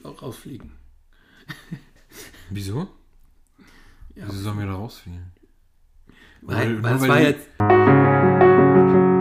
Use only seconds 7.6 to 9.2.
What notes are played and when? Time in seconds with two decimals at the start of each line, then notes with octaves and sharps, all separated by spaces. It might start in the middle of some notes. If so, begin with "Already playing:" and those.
Already playing: G#2
7.70 F#4
7.87 C#3
8.05 C#4
8.23 F#3
8.41 F#4
8.58 C#3
8.75 F#3
8.94 F#3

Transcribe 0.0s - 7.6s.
auch rausfliegen. Wieso? Ja. Wieso sollen wir da rausfliegen? Weil, nur, weil, nur, weil, jetzt,